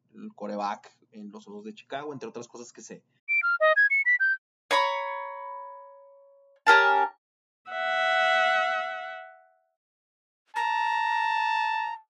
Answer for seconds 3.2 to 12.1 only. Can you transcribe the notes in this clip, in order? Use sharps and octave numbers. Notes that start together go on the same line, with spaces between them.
D7
F6
D#5
G#6
C#7
B6
G6
C#5 A#5 B5 C#6
C#4 G4 A#4 A5
E5 F#5
A5 A#5